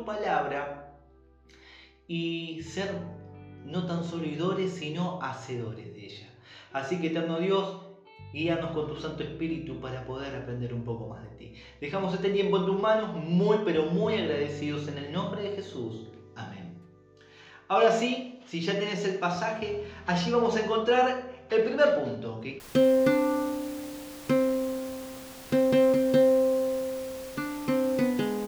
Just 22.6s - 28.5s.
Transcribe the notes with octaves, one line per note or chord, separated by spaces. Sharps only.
C4
D4
C4
C4
C4
C4
C4
D4
C4
B3
G#3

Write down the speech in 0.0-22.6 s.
palabra y ser no tan solo oidores, sino hacedores de ella. Así que, eterno Dios, guíanos con tu Santo Espíritu para poder aprender un poco más de ti. Dejamos este tiempo en tus manos, muy pero muy agradecidos en el nombre de Jesús. Amén. Ahora sí, si ya tenés el pasaje, allí vamos a encontrar el primer punto que